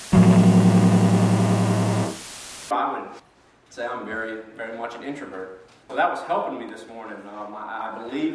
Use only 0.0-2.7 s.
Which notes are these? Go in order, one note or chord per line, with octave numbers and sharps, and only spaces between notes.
A2 F3 F#3